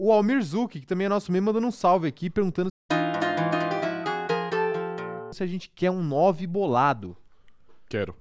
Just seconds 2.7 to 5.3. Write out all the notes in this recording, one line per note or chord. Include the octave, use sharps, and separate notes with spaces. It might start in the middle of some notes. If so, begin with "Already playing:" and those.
E3 D#4 F4
G#2
D#4 F4
E3
D#4 F4
G#2
G4
F3 E4 F#4
F2 F#4 G#4
F3 G#4 A#4
F3 G4 A4
F3
A#2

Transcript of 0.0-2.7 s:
o Almir Zuc, que também é nosso membro, mandando um salve aqui, perguntando